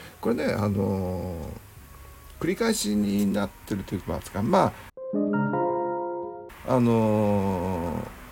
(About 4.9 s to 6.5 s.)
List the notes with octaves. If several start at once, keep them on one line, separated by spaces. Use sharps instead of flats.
C5
G#3 D4 G#4 D5 D#5
C#3 A#5 F6
F4 G#4 C5 F5 A#5 B5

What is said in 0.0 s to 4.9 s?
これねあのー、繰り返しになってるというかま